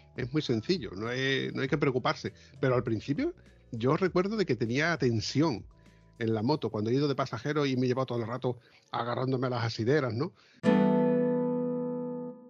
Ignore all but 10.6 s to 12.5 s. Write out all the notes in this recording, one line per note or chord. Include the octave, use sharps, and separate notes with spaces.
E3 G3 A3 B3 D4 F#4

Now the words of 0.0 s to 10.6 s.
es muy sencillo, no hay, no hay que preocuparse. Pero al principio yo recuerdo de que tenía tensión en la moto cuando he ido de pasajero y me he llevado todo el rato agarrándome a las asideras, ¿no?